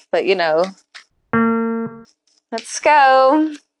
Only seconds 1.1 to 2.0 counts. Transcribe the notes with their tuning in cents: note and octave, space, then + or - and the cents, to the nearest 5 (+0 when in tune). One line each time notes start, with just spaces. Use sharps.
A#3 -40